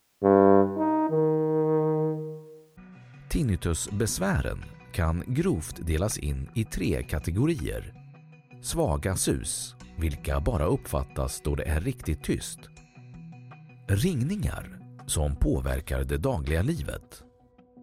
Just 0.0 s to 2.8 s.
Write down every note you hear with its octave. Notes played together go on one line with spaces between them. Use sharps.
G2
D#4
D#3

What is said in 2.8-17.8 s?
Tinnitusbesvären kan grovt delas in i tre kategorier. Svaga sus, vilka bara uppfattas då det är riktigt tyst. Ringningar, som påverkar det dagliga livet.